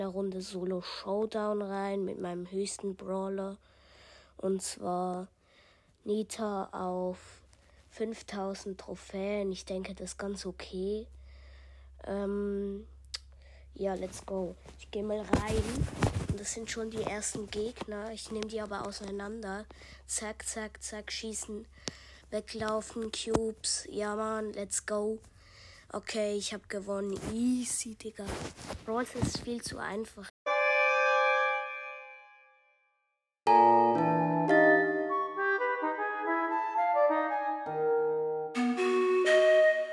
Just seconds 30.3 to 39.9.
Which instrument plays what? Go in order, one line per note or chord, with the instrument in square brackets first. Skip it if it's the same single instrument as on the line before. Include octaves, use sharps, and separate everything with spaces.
[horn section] C5 D5 G#5
[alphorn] A#2 [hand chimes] A4 G#5 A#5
[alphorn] E3 [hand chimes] D4 A5
[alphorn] D#4 [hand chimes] G4 F5 A6
[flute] C#6
G4
B4
D#4
G#4
E4
A5
F5
D5
D#4
G#5
[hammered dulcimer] D#3
[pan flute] B3
F#4
D#5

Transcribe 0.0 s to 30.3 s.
der Runde Solo Showdown rein mit meinem höchsten Brawler. Und zwar Nita auf 5000 Trophäen. Ich denke, das ist ganz okay. Ähm, Ja, let's go. Ich gehe mal rein. Und das sind schon die ersten Gegner. Ich nehme die aber auseinander. Zack, zack, zack, schießen. Weglaufen, Cubes. Ja, Mann, let's go. Okay, ich habe gewonnen. Easy, Digga. Brawls ist viel zu einfach.